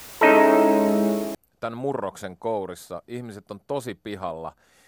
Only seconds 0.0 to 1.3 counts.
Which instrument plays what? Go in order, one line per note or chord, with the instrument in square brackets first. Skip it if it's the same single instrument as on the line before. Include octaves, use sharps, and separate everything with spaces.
[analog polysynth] G#3 C#4 E4 [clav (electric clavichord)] D#4 A4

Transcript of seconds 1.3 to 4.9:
tämän murroksen kourissa ihmiset on tosi pihalla